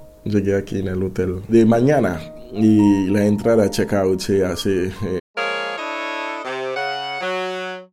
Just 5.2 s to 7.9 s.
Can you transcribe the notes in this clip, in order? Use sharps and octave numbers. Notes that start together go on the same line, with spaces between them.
F3 G#3 A#3 G#4 A#4 C#5
D4 E4 A4 C#5 D#5
C3
C#3 F#5
F#3